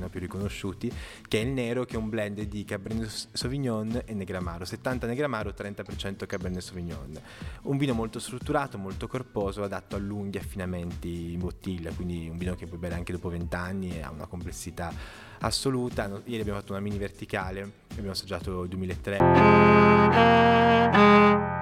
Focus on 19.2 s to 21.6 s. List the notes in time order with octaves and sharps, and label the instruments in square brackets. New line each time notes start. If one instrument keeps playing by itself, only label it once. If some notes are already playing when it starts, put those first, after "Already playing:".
Already playing: [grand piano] F2 C3 F3
[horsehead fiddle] G#3
A#3
G#3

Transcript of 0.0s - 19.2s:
no? più riconosciuti, che è il nero, che è un blend di Cabernet Sauvignon e Negramaro, 70 Negramaro, 30% Cabernet Sauvignon. Un vino molto strutturato, molto corposo, adatto a lunghi affinamenti in bottiglia, quindi un vino che puoi bere anche dopo 20 anni e ha una complessità assoluta. Ieri abbiamo fatto una mini verticale, abbiamo assaggiato il 2003